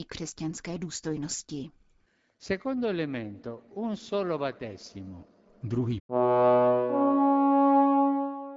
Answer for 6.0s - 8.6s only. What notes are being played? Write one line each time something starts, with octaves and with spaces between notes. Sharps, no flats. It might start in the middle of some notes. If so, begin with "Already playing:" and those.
B2
C#4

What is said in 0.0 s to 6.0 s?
křesťanské důstojnosti. Secondo elemento, un solo battesimo. Druhý